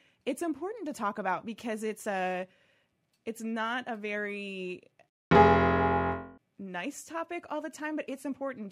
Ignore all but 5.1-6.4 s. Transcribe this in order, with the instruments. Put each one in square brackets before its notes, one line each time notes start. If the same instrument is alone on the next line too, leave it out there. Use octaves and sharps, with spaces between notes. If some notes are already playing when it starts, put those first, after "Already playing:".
[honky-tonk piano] F1 G#4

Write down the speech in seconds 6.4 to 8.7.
nice topic all the time, but it's important.